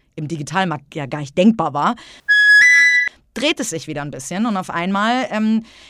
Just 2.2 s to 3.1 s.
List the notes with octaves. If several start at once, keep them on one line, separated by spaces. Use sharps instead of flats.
G#6
B6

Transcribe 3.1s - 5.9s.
dreht es sich wieder ein bisschen und auf einmal ähm,